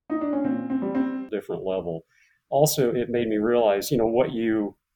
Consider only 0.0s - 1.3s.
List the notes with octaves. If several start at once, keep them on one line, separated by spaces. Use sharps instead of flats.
D#4
D4
C#4
A#2 C4
C4
G3
C4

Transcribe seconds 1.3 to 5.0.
different level. Also, it made me realize you know what you